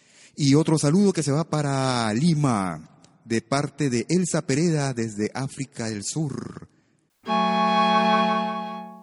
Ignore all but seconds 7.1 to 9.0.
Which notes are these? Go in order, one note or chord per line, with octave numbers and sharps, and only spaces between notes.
F#3 A3 G#5 C#6